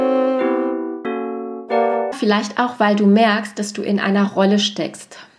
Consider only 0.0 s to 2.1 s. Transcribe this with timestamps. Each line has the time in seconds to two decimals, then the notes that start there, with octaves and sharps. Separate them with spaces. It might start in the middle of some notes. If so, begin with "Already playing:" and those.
Already playing: C4 D#4 F#4 A4 C#5 F#5
0.39 B3 E4 G4 B4
1.05 A#3 C#4 F#4 A4
1.70 A#3 G4 B4 D5 F#5 A5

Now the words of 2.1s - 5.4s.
vielleicht auch, weil du merkst, dass du in einer Rolle steckst.